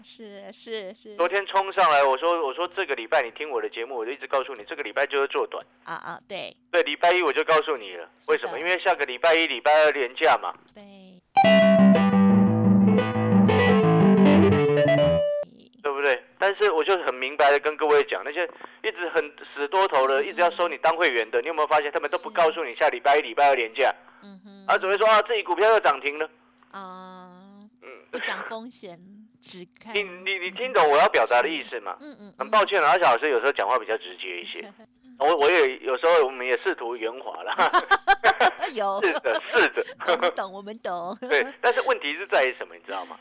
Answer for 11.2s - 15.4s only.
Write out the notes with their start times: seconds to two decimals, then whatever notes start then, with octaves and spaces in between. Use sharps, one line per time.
11.37 G5
11.44 G3 E5
11.62 G3
11.79 G3
11.95 G3 B4
12.13 G3
12.29 A2
12.47 A2
12.64 G3
12.81 A2
12.87 A4
12.98 A2 B4
13.15 A2
13.32 G3
13.48 G2 A4
13.59 B4
13.66 G3 A4
13.83 E3
14.00 G3
14.17 G3
14.25 D4
14.34 G2 E4
14.42 G4
14.51 D3 A4
14.68 D3
14.77 D5
14.85 D3 E5
14.98 E2 D5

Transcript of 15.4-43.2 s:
对不对？但是我就很明白的跟各位讲，那些一直很死多头的，一直要收你当会员的，你有没有发现他们都不告诉你下礼拜一、礼拜二连假，嗯哼，啊，准备说啊自己股票又涨停了。啊，嗯，不讲风险，只看你你你听懂我要表达的意思吗？嗯嗯，很抱歉啊，阿小老师有时候讲话比较直接一些，我我也有时候我们也试图圆滑了，歉， 有，是的，是的。我们懂，我们懂， 对，但是问题是在于什么，你知道吗？